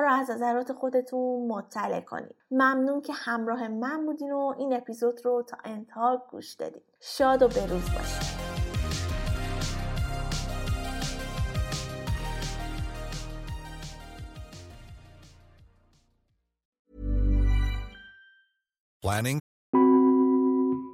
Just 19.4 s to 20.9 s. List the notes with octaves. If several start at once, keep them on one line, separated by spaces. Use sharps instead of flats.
C4 F#4 B5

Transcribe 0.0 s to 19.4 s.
رو از نظرات خودتون مطلع کنید ممنون که همراه من بودین و این اپیزود رو تا انتها گوش دادین شاد و بروز باشید Planning